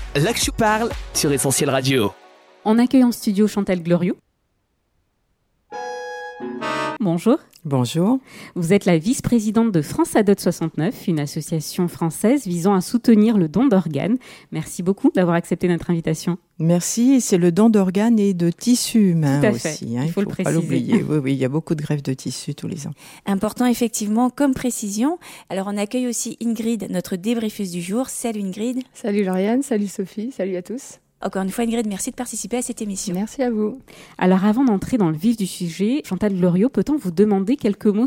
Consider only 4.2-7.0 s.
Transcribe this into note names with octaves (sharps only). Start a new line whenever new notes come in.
A#4 B4 F#5 G#5
A#3 C4 F#4
C#2 A3 D4 D#4 F#4 C5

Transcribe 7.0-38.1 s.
Bonjour. Bonjour. Vous êtes la vice-présidente de France Adot 69, une association française visant à soutenir le don d'organes. Merci beaucoup d'avoir accepté notre invitation. Merci. C'est le don d'organes et de tissus humains Tout à aussi. fait. hein, Il faut le pas préciser. l'oublier. Oui, oui, il y a beaucoup de greffes de tissus tous les ans. Important effectivement comme précision. Alors on accueille aussi Ingrid, notre débriefeuse du jour. Salut Ingrid. Salut Lauriane, salut Sophie, salut à tous. Encore une fois Ingrid, merci de participer à cette émission. Merci à vous. Alors avant d'entrer dans le vif du sujet, Chantal Glorieux, peut-on vous demander quelques mots